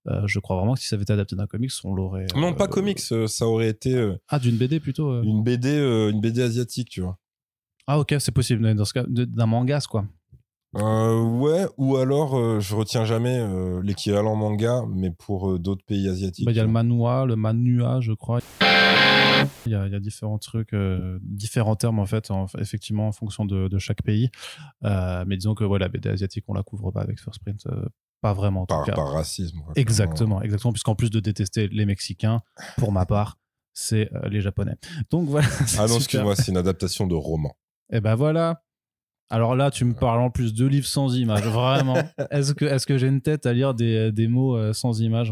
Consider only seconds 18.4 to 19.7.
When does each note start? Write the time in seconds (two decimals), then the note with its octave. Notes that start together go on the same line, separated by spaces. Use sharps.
18.62 G3 A4 C5 F5 G5
18.96 C#3 G#3 A#3 C4 G#4 C5